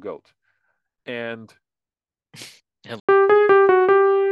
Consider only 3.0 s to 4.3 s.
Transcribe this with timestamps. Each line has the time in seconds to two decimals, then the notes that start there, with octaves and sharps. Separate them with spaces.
3.09 G4
3.29 G#4
3.49 G4
3.69 F#4
3.89 G4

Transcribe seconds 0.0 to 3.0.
goat, and And